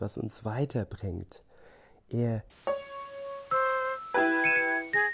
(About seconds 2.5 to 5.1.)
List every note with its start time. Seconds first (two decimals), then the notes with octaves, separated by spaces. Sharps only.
2.67 C#5
3.51 C5 E6
4.14 E4 G4 B4 G#6
4.44 C#7 D#7 E7
4.56 C#7
4.93 G#4 A#6